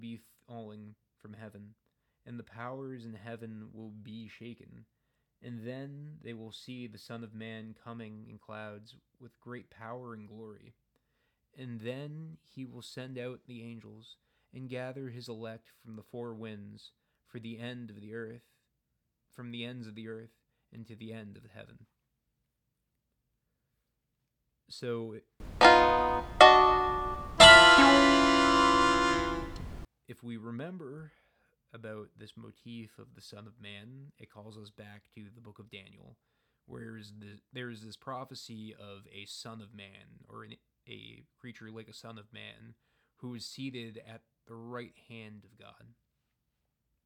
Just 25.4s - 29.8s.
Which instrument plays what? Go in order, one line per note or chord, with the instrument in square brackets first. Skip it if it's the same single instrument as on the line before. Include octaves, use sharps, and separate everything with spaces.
[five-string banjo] B3 D#4 F4
D4 F#4 D#5
[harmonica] E3 F4 [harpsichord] E5 B5 [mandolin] F5 A5 F6
[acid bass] C#4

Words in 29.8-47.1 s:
if we remember about this motif of the Son of Man, it calls us back to the book of Daniel, where the, there's this prophecy of a Son of Man, or an, a creature like a Son of Man, who is seated at the right hand of God.